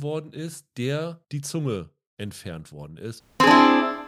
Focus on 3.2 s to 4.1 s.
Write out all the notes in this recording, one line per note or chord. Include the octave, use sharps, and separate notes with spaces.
C4 D4 E4 G#4